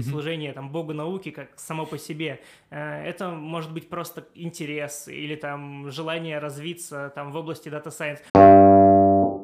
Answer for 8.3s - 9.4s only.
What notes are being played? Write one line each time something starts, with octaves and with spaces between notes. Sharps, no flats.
G2